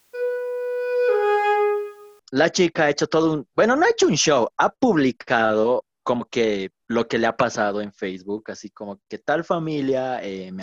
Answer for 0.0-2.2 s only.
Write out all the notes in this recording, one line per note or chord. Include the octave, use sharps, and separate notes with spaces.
B4
G#4